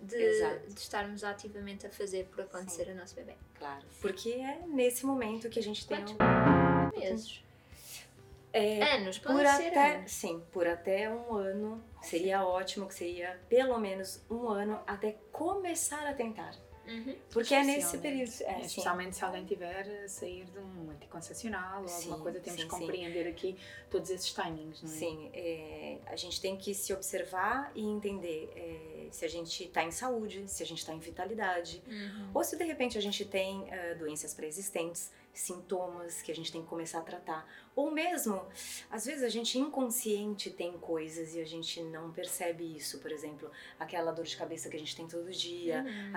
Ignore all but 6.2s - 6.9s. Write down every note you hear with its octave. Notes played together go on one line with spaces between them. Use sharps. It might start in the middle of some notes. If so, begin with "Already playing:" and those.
Already playing: C2 B2 F#3 A3 C4
F2 C#3 F3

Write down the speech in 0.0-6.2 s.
De, de, estarmos ativamente a fazer por acontecer sim. o nosso bebê. Claro. Porque é nesse momento que a gente Quantos tem.